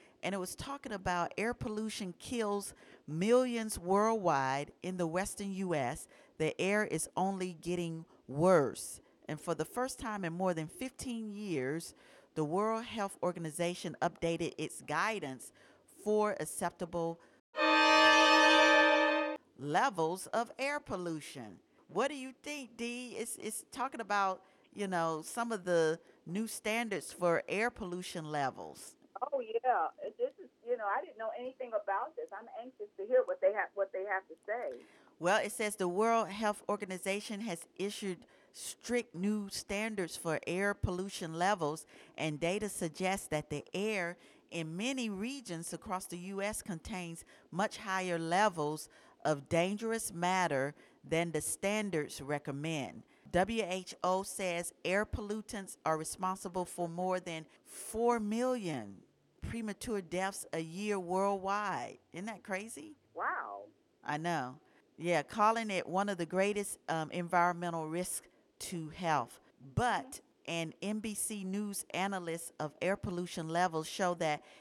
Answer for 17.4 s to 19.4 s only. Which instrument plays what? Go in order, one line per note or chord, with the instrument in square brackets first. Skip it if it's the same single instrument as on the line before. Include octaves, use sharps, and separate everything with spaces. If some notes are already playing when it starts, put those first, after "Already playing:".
[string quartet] D#4 D#5 A5 [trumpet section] A#4 C5 D5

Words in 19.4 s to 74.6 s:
levels of air pollution. What do you think, Dee? It's, it's talking about, you know, some of the new standards for air pollution levels. Oh yeah. This is you know, I didn't know anything about this. I'm anxious to hear what they have what they have to say. Well, it says the World Health Organization has issued strict new standards for air pollution levels, and data suggests that the air in many regions across the U.S. contains much higher levels of dangerous matter than the standards recommend. WHO says air pollutants are responsible for more than 4 million premature deaths a year worldwide. Isn't that crazy? Wow. I know. Yeah, calling it one of the greatest um, environmental risks to health. But an NBC News analyst of air pollution levels show that